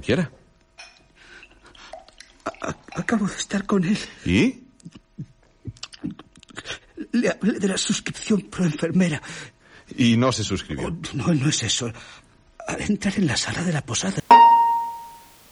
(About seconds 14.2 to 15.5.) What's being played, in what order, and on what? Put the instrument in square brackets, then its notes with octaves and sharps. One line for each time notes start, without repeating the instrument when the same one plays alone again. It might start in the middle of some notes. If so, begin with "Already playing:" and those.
[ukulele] A#5